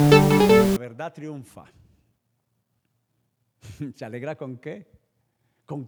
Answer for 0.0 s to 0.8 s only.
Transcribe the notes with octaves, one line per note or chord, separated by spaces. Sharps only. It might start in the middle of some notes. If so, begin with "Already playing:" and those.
Already playing: D3
G3 A4
G3 A4
G#4
A#2 A4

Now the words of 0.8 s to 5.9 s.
verdad triunfa. ¿Se alegra con qué? Con